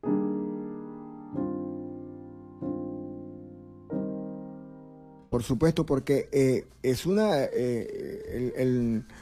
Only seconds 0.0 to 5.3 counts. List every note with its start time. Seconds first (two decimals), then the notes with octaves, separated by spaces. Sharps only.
0.03 D#3 G3 A#3 D4 G#4
1.32 G2 D#3 G3 C4 F4
2.61 G2 D#3 G#3 C4 F4
3.90 D#3 G3 C4 D#4 A#4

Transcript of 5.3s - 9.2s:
Por supuesto, porque eh, es una... Eh, el